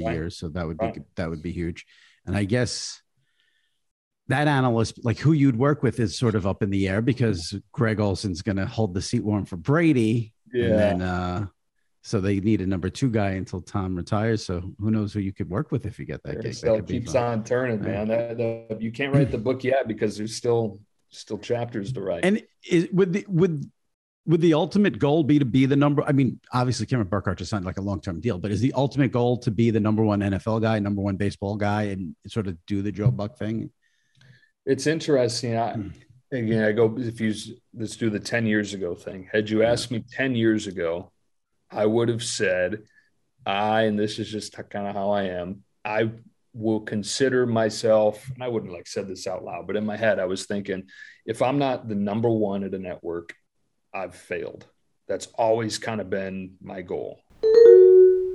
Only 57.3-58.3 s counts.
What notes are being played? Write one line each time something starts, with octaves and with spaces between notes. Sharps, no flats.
A4
A#4
F#4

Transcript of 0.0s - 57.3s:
right. years, so that would right. be that would be huge. And I guess that analyst, like who you'd work with, is sort of up in the air because Greg Olsen's going to hold the seat warm for Brady. Yeah. And then, uh, so they need a number two guy until Tom retires. So who knows who you could work with if you get that gig. Still keeps on turning, man. That, the, you can't write the book yet because there's still still chapters to write. And is, would the would would the ultimate goal be to be the number? I mean, obviously, Cameron Burkhardt just signed like a long term deal, but is the ultimate goal to be the number one NFL guy, number one baseball guy, and sort of do the Joe Buck thing? It's interesting. I, hmm. again, I go if you let's do the ten years ago thing. Had you asked me ten years ago, I would have said, I and this is just kind of how I am. I will consider myself, and I wouldn't like said this out loud, but in my head, I was thinking, if I'm not the number one at a network, I've failed. That's always kind of been my goal.